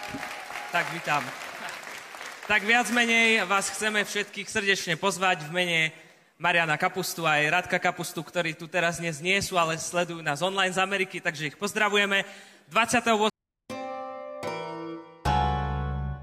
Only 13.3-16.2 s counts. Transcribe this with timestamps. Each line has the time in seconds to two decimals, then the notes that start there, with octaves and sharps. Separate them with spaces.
13.70 C4 D5
14.43 E3 A#4
15.25 C#2 C#3 G3 F4 F#4 A4 B4 C#5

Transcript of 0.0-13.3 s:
Tak vítám. Tak viac menej vás chceme všetkých srdečne pozvať v mene Mariana Kapustu a aj Radka Kapustu, ktorí tu teraz dnes nie sú, ale sledujú nás online z Ameriky, takže ich pozdravujeme. 28.